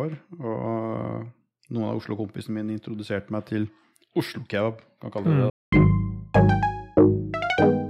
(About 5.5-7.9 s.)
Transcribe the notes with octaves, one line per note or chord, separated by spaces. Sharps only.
G#1 G#2 D#3 F#3 C6
G#1 G#2 D#3 F#3 G#5
G5
G#5
G#1 G#2 D#3 F#3
E5
F5
F#5
G2 D#3 G#3 B3 G5